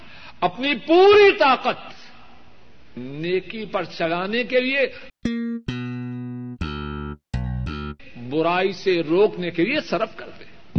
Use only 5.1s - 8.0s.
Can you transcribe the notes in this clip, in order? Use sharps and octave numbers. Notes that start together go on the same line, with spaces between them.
A#3
B2
D2
B1
D2